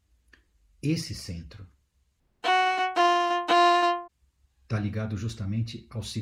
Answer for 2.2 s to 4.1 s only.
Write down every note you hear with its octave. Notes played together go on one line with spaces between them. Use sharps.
F#4
F4
F4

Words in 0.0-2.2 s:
Esse centro